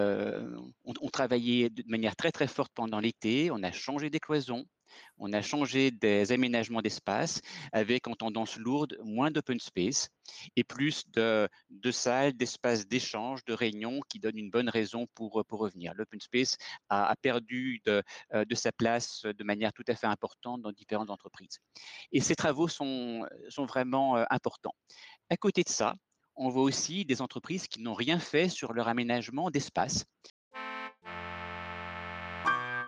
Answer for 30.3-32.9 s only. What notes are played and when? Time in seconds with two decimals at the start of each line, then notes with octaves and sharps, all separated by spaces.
30.54 A3 C4
31.04 F2 A3
32.45 B2 C#6 D6 G6